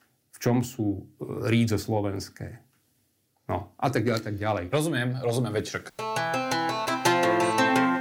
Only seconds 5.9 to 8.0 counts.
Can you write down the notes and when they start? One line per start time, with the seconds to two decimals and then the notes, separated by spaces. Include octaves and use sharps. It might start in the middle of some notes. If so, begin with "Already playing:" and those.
5.99 A3
6.16 E3
6.34 C4
6.51 E3
6.69 A3
6.87 C4 E4
7.05 F3 F4
7.23 A2
7.40 A3
7.58 C4
7.76 F3